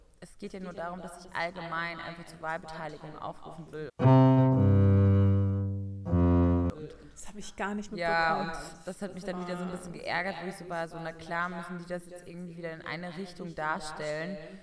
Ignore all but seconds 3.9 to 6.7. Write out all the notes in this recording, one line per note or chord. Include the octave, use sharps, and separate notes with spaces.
C3
G2
F2